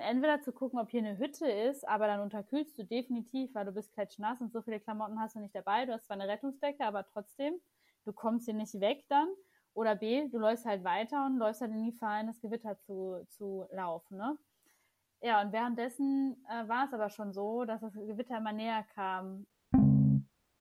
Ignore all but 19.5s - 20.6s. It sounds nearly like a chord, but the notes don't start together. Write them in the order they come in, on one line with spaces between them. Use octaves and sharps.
C4 G#3 C#3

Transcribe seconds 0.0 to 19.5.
Entweder zu gucken, ob hier eine Hütte ist, aber dann unterkühlst du definitiv, weil du bist klatschnass und so viele Klamotten hast du nicht dabei. Du hast zwar eine Rettungsdecke, aber trotzdem, du kommst hier nicht weg dann. Oder B, du läufst halt weiter und läufst halt in die Gefahr, in das Gewitter zu, zu laufen, ne? Ja, und währenddessen äh, war es aber schon so, dass das Gewitter immer näher kam.